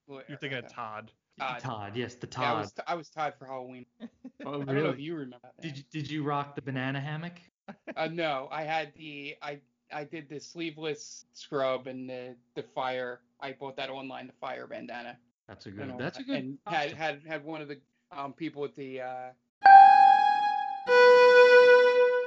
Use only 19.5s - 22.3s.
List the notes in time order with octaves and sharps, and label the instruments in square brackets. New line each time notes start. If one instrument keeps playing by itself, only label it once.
[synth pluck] G5 [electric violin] G#5
[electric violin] B4